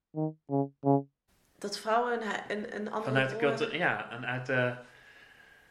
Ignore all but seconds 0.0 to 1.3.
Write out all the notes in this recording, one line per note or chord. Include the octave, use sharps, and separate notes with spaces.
D#3
C#3
C#3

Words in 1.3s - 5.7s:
Dat vrouwen een, een, een andere Vanuit de cultuur, ja, en uit de...